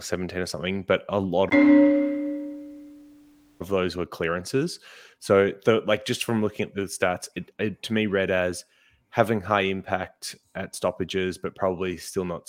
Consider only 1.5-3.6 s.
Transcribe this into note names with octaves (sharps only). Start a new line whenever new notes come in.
C4 D4 C#5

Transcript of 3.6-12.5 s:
of those were clearances. So, the like just from looking at the stats, it, it to me read as having high impact at stoppages, but probably still not